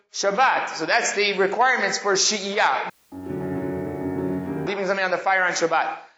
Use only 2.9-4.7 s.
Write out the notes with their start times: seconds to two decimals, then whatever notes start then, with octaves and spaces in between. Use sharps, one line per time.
3.12 F#2
3.26 D3 F#3
3.40 F#2
3.55 D3 F#3
3.71 F#2
3.86 D3 F#3
4.01 F#2
4.16 D3 F#3
4.29 F#2
4.45 D#3 G3 A#3